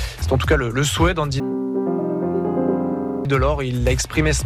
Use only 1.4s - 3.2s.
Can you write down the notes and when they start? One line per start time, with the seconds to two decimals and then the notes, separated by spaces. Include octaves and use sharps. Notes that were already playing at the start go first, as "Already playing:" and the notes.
Already playing: C3 G3 G4
1.52 C3
1.74 G3 G4
1.86 F3 F4
1.98 C3 D#4
2.10 D#4
2.21 F2 F3 F4
2.34 G3 G4
2.45 D3 G#3 G#4
2.57 C4 C5
2.68 G3 G#3 G4
2.92 F2